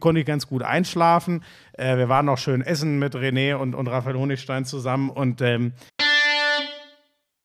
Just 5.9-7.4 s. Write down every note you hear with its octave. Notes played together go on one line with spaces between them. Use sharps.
D4